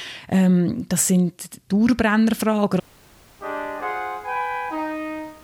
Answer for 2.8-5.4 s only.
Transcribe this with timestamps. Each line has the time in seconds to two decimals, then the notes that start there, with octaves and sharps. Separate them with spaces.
3.41 G#3 D4 G4 D#5
3.80 F4 G#4 C5 F#5
4.24 B4 G5 G#5 B5
4.71 D#4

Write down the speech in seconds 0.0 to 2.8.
Ähm, das sind Dauerbrennerfragen.